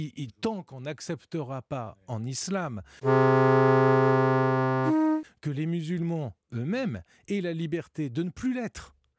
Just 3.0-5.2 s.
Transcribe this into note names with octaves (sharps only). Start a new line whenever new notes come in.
C3 G#4
D#4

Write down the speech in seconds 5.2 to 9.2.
que les musulmans eux-mêmes aient la liberté de ne plus l'être,